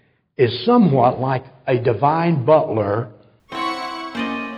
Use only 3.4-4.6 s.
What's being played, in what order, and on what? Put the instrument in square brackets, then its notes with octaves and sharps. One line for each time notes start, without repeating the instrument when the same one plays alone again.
[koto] C4 C#5 [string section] E4 F#5 C#6 [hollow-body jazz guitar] C5
[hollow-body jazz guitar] A#3 [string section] C#4 [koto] C5 D5 D#5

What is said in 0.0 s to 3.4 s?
is somewhat like a divine butler